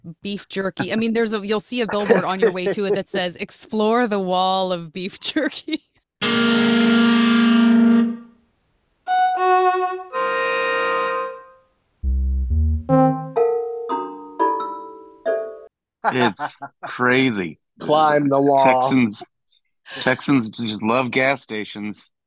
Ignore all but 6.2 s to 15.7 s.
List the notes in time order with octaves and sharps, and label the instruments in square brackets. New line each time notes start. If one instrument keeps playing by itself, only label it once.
[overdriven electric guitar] G#3 A#3
[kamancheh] F#5
F#4
[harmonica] A#4 C5 D#6
[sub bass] C2
D#2
[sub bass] D#3 [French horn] C4
[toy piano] A4 A#4 F5 F#5 G#5 A5
D4 F#4 A#5 C6 D#6
D#4 E4 G4 A4 D5 B5
E6
G4 A4 C5 D5 E5